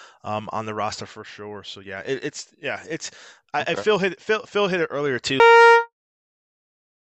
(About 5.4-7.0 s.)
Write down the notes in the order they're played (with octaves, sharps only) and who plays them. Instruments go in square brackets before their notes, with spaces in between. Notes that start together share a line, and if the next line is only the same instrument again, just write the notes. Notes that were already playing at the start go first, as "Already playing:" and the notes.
Already playing: [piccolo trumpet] A#4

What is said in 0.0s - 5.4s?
um, on the roster for sure. So yeah, it, it's yeah, it's. I, I Phil hit Phil, Phil hit it earlier too.